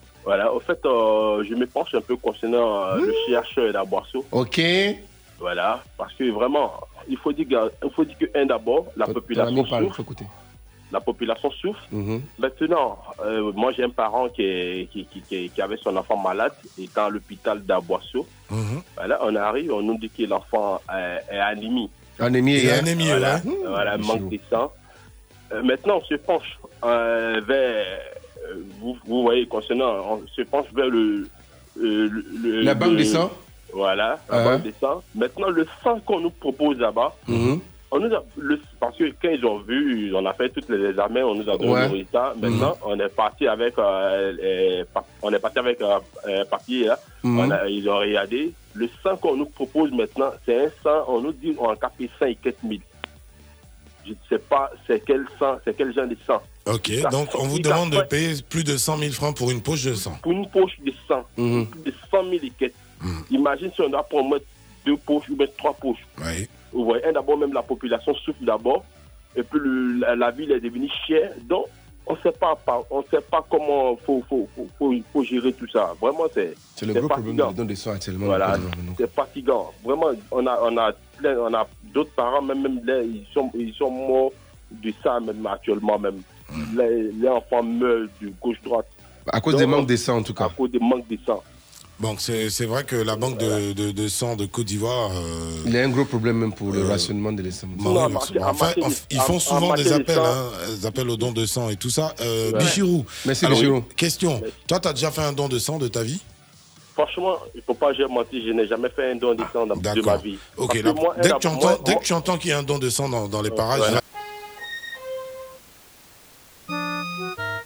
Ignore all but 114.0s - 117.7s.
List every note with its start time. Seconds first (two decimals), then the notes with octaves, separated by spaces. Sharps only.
114.16 G#4
114.63 A#6
114.98 C5
116.69 F3 D4 D#6
117.18 F#4
117.38 G#2 A#4 E5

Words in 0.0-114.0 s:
Voilà, au fait, euh, je me penche un peu concernant euh, le chercheur d'Aboisseau. Ok. Voilà, parce que vraiment, il faut dire, que- il faut dire que, un d'abord, la population parle, souffre. faut écouter. La population souffre. Mhm. Maintenant, euh, moi j'ai un parent qui, est- qui, qui, qui- qui avait son enfant malade, étant à l'hôpital d'Aboisseau. Voilà, on arrive, on nous dit que l'enfant euh, est anémie. Anémie, Il est hein. anémie, Voilà, ouais. voilà manque de sang. Euh, maintenant, on se penche euh, vers, euh, vous, vous voyez, concernant, on se penche vers le... le- le- La banque des sangs Voilà, la Uh-huh. banque des sangs. Maintenant, le sang qu'on nous propose là-bas, Mhm. On nous a, le, parce que quand ils ont vu, on a fait toutes les examens, on nous a donné Ouais. le résultat. Maintenant, on est parti avec, euh, euh, on est parti avec un euh, papier. hein. Mhm. On a- ils ont regardé. Le sang qu'on nous propose maintenant, c'est un sang. On nous dit on a capé 5 et 4 000. Je ne sais pas c'est quel sang, c'est quel genre de sang. Ok, Ça- donc on vous demande de payer plus de 100 000 francs pour une poche de sang. Pour une poche de sang, Mhm. plus de 100 000 et quelques. Imagine si on doit prendre deux poches ou bien trois poches. Oui. Vous voyez, un, d'abord, même la population souffre d'abord, et puis le- la, la ville est devenue chère. Donc, on ne sait pas, on sait pas comment faut, faut, faut, faut, faut gérer tout ça. Vraiment, c'est C'est le gros problème de fatigant. don des soins actuellement. Voilà, c'est fatigant. Vraiment, on a, on a, plein- on a d'autres parents, même, même là, ils sont, ils sont morts de ça, même actuellement, même. Les, les enfants meurent de gauche-droite. À cause Donc, des manques de sang, en tout cas. À cause des manques de sang. Donc c'est c'est vrai que la banque de, de, de sang de Côte d'Ivoire. euh, Il y a un gros problème même pour le rationnement de l'essence. Bon, oui, enfin, enfin, ils font souvent des appels, hein, des appels au don de sang et tout ça. Euh, Ouais. Bichirou. Merci, Alors, Bichirou. Question. Toi, tu as déjà fait un don de sang de ta vie? Franchement, il ne faut pas j'ai menti, je n'ai jamais fait un don de sang dans de ma vie. Là, moi, dès, que tu moi- entends, dès moi- que tu entends qu'il y a un don de sang dans, dans les parages, Voilà.